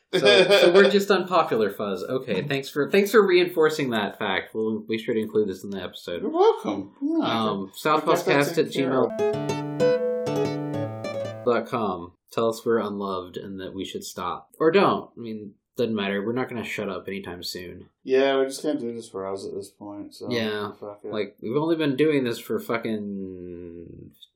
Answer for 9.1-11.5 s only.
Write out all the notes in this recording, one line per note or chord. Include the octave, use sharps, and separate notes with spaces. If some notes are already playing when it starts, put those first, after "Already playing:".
Already playing: A3
G#4
D3
A4
A3 B4
D3 A4
G#4
A4
A2 C#5
D5
C#5
A2 D5